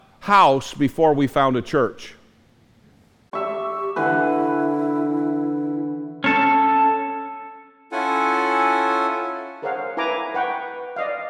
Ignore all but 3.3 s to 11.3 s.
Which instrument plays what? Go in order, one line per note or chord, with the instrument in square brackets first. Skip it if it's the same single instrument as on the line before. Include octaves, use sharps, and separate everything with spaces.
[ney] G4 [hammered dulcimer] E5 C#6
[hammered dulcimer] D3 E3 B4 [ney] E4
[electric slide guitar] C#4 A4
[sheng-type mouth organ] C#4 E4 F4 A4 F#5 G#5
[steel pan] G#4 A#4 C5 C#5 F5 F#5
E4 B4 G#5 A#5 D6
B4 F#5 G5 C#6
D5 D#5 F5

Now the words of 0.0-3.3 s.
house before we found a church.